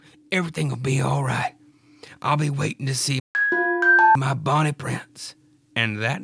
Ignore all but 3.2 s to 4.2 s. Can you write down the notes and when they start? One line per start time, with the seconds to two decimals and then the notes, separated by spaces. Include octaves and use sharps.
3.35 G#6
3.52 F4
3.82 G6
3.99 A5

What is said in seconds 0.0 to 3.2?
Everything will be all right. I'll be waiting to see